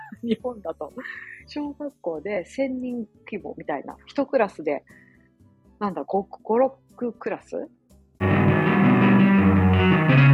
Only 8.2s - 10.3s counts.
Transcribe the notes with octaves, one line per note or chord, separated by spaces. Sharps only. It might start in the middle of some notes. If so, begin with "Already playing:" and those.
Already playing: G2 F#4
D#3
D#3
G3
B2
G3
G3
F#2
F#2
F#3
D#3
C#3 C4
C#4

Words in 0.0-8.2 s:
日本だと。小学校で1000人規模みたいな。一クラスで、なんだ、5、5、6クラス？